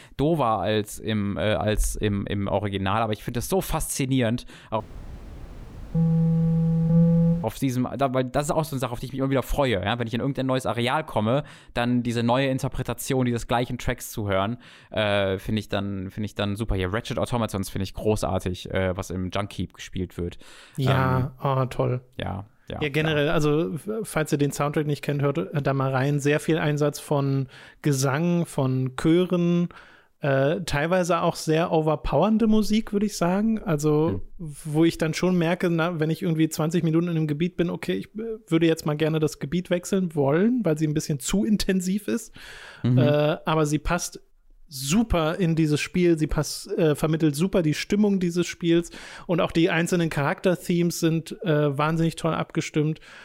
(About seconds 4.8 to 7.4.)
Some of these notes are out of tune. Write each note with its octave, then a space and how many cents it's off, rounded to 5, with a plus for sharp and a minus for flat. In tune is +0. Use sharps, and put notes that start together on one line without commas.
E3 -10
E3 +25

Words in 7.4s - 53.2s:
auf diesem, da, weil das ist auch so eine Sache, auf die ich mich immer wieder freue, ja? wenn ich in irgendein neues Areal komme, dann diese neue Interpretation dieses gleichen Tracks zu hören, äh, finde ich dann, finde ich dann super. Hier Ratchet Automatons finde ich großartig, äh, was im Junkeep gespielt wird. Ja, ähm, oh, toll. Ja, ja, ja, generell, klar. also falls ihr den Soundtrack nicht kennt, hört da mal rein. Sehr viel Einsatz von Gesang, von Chören, äh, teilweise auch sehr overpowernde Musik, würde ich sagen. Also, mhm. wo ich dann schon merke, na, wenn ich irgendwie 20 Minuten in einem Gebiet bin, okay, ich äh, würde jetzt mal gerne das Gebiet wechseln wollen, weil sie ein bisschen zu intensiv ist. Mhm. Äh, aber sie passt super in dieses Spiel. Sie pass, äh, vermittelt super die Stimmung dieses Spiels und auch die einzelnen Charakter-Themes sind äh, wahnsinnig toll abgestimmt